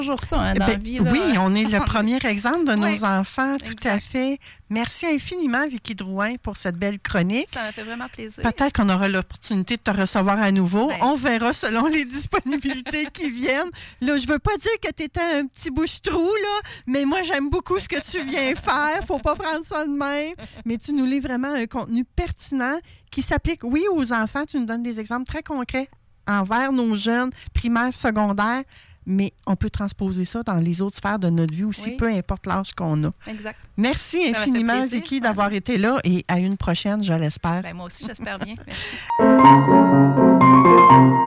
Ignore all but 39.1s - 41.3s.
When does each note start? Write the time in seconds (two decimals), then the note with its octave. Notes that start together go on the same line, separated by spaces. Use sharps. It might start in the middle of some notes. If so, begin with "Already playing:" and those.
Already playing: A#5
39.19 A3 C4
39.39 C6
39.43 C#3 A#5
39.68 F#3 A3 C#4
39.92 C#3
40.17 F#3 A3 C4
40.41 C3 C6
40.53 C#6
40.65 F3 C6
40.70 A#3
40.78 C6
40.90 C3 A#5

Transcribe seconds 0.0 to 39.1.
toujours ça, hein, dans ben la vie. Oui, on est le premier exemple de nos enfants, tout à fait. Merci infiniment, Vicky Drouin, pour cette belle chronique. Ça m'a fait vraiment plaisir. Peut-être qu'on aura l'opportunité de te recevoir à nouveau. Ben. On verra selon les disponibilités qui viennent. Là, je veux pas dire que tu étais un petit bouche-trou, là, mais moi, j'aime beaucoup ce que tu viens faire. Faut pas prendre ça de même. Mais tu nous lis vraiment un contenu pertinent qui s'applique, oui, aux enfants. Tu nous donnes des exemples très concrets envers nos jeunes primaires, secondaires, mais on peut transposer ça dans les autres sphères de notre vie aussi, peu importe l'âge qu'on a. Exact. Merci infiniment, Vicky, d'avoir été là et à une prochaine, je l'espère. Ben, moi aussi, j'espère bien. Merci.